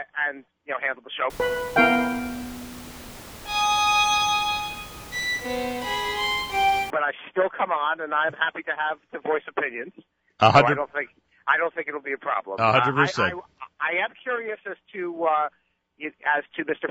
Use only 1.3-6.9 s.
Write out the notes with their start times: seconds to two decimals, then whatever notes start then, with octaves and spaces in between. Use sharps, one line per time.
1.40 B4 B5
1.76 B3 E4 A#4 F5 G5
3.47 G#5 D#6
5.12 B6
5.42 B3 C5
5.84 G#4 B5
6.16 C6
6.50 G4 G5